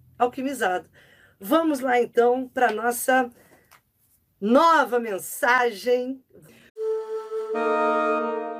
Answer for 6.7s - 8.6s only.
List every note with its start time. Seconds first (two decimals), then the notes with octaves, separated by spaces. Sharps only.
6.78 A4
7.54 A#3 D#4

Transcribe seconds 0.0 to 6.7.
alquimizado. Vamos lá então para nossa nova mensagem.